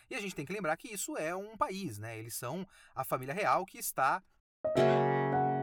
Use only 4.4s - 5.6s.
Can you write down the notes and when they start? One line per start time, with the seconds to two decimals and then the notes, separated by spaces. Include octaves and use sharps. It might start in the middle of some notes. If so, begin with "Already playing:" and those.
4.64 D#5
4.76 C#3 F#3 A#3 C#4 E5
5.33 F#5